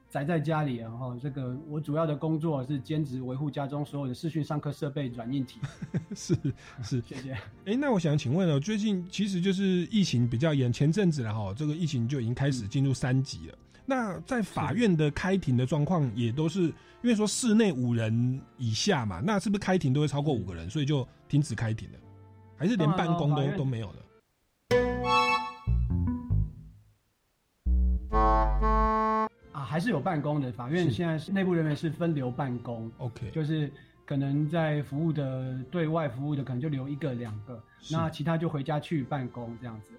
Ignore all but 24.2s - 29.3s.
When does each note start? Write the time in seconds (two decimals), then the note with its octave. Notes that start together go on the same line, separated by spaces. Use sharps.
24.71 B1 B3
25.04 A5 C#6 E6
25.67 A#1
25.90 F2
26.07 B3
26.30 G#1
27.66 B1
28.12 G1 A2 A3
28.61 A3